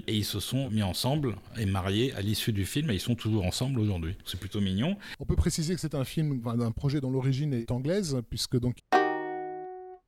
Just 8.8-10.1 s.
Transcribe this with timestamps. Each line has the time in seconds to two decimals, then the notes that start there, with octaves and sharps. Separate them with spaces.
8.92 D#3 D#4 F#4 G4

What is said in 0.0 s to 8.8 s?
Et ils se sont mis ensemble et mariés à l'issue du film, et ils sont toujours ensemble aujourd'hui. C'est plutôt mignon. On peut préciser que c'est un film, un projet dont l'origine est anglaise, puisque donc